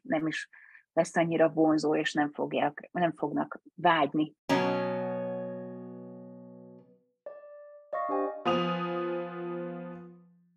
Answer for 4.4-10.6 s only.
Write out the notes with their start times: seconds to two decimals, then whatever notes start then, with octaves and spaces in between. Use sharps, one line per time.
4.49 B2 F#3 B3 C#4
7.26 D5
7.93 D5 D#5 F5 C#6 A#6
8.09 D4 G4 C5 G5 G#5
8.45 F3 B3 G#5 D#6 F7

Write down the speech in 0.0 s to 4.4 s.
nem is lesz annyira vonzó, és nem, fogják, nem fognak vágyni